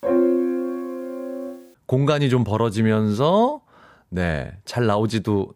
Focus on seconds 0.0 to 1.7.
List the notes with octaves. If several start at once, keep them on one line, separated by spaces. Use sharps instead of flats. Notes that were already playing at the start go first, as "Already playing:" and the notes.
C4 F4 C5 C#5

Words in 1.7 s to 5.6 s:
공간이 좀 벌어지면서, 네, 잘 나오지도,